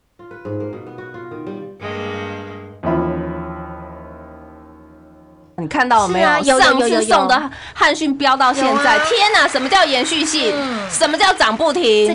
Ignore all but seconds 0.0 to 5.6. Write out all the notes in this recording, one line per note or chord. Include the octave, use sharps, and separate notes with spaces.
F4
B4
G#2
A#3
B2
B3
F#4
F4
D#3
G3
G2 G#3 A#3
D#2 E3 F3 C#4 E5 B5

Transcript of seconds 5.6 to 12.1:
你看到了没有啊有有上次送的汉讯飙到现在，啊天哪！什么叫延续性？嗯什么叫涨不停这？